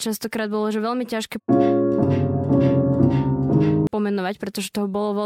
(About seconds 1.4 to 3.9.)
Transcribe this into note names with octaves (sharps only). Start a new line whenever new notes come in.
A#2 G#3 C#4 F4
G1 F2 C#3 G3
F1 F2 C#3 G3 C#4
C#2 C3 G3
G2 D#3 G#3